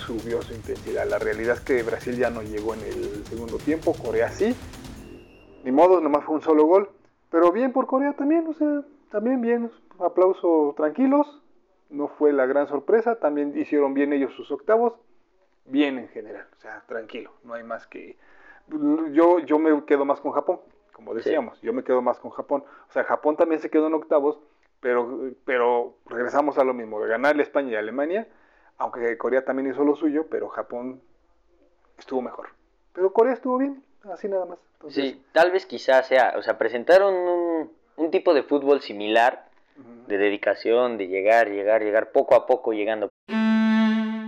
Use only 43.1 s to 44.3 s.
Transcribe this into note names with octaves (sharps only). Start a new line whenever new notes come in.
A3